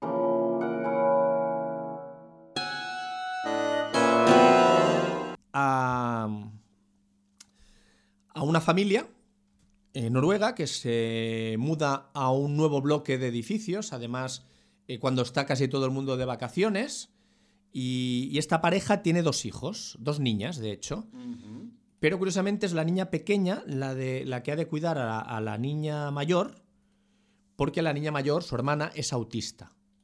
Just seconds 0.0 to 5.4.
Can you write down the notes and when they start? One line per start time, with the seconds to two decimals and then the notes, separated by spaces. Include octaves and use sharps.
0.02 C#3 E3 F3 A#3
0.61 A#4 F#5
0.84 C#4 E4
2.56 F#5 G#5 E6
3.45 A2 D4 D#5 F#6
3.94 A#2 C#4 B4 E5 C6
4.27 F3 B3 C4 F#4
4.62 D#2